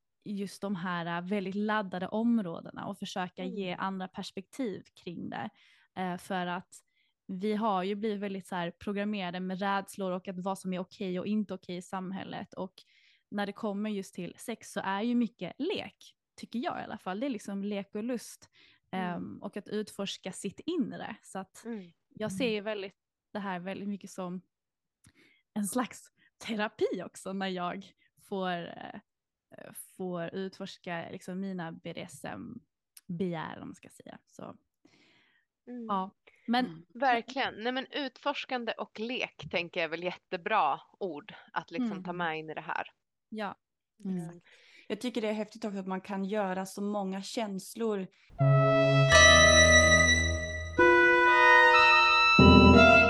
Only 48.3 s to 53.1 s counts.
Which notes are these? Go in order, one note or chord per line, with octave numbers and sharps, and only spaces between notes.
C#3 E5
E2 D5 D#5 B6
F4 B4
D#5 A#5
E6
E1 F2 G3 B5
A#3 E5 F5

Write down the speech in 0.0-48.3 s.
just de här äh, väldigt laddade områdena och försöka ge Mm. andra perspektiv kring det. Eh, för att vi har ju blivit väldigt så här programmerade med rädslor och att vad som är okej och inte okej i samhället. Och när det kommer just till sex så är ju mycket lek, tycker jag i alla fall. Det är liksom lek och lust Mm. ehm, och att utforska sitt inre. Så att Mm. jag ser ju väldigt det här väldigt mycket som en slags terapi också när jag får, eh, får utforska liksom mina BDSM-begär om man ska säga. Så Mm. ja, men Mm. Verkligen. Nej, men utforskande och lek tänker jag är väl jättebra ord att liksom Mm. ta med in i det här. ja, Exakt. Jag tycker det är häftigt också att man kan göra så många känslor